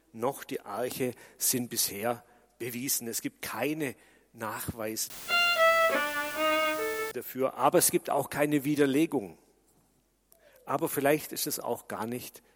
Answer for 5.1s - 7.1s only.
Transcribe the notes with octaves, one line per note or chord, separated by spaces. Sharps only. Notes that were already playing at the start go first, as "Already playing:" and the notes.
F5
E5
D4
D#4
A4